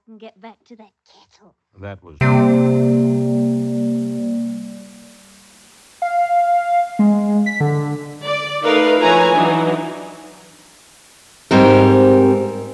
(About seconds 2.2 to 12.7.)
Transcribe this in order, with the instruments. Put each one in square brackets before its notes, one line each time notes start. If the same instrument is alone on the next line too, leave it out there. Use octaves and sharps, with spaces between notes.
[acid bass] C3 [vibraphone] G3 A#3 D5
[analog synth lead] F5
G#3
B6
D3
[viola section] D5
A3 D#4 A#4 B4 F5
F3 E4 B4 C#5 G#5 A#5
E3 F#3 D4 D#4
[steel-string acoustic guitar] G#2 G3 C4 A#4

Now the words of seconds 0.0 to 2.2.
can get back to that kettle. That was